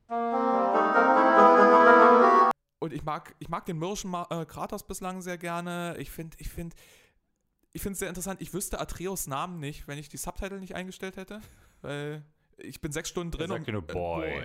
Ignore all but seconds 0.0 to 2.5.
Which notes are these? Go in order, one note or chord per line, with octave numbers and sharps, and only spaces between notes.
A#3
C4
G3
A3 D#4 A4
A#3 C4 A#4
A3 E4 A4
G#3 B3 G#4
G#3 E4 G#4
A3 A4
B3
A#3 A#4
A3 A#3 A4
F#4 G4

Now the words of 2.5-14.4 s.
und ich mag, ich mag den mürrischen äh, Kratos bislang sehr gerne. Ich finde, ich finde, ich finde es sehr interessant. Ich wüsste Atreus Namen nicht, wenn ich die Subtitle nicht eingestellt hätte. Weil ich bin sechs Stunden drin sagt ja nur Boy.